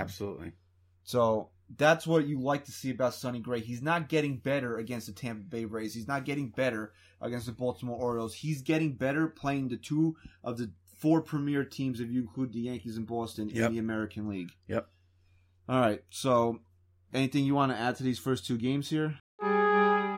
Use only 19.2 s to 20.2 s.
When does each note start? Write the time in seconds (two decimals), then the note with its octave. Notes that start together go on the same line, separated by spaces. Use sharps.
19.42 G3 G#4
19.71 G3